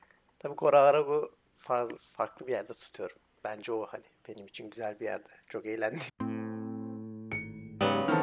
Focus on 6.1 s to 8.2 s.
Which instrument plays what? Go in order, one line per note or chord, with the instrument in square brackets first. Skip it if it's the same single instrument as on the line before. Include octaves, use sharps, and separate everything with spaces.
[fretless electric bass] A2 [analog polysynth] C4
[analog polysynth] G#1 [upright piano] C#7
[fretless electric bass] G#2 [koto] C#3 F#3 B3 [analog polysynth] G4 D5 G5
[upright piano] D#3 C4 A4 [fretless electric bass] E3 [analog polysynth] F6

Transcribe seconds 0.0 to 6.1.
Tabii Kora Arago far- farklı bir yerde tutuyorum. Bence o hani benim için güzel bir yerde. Çok eğlendiğim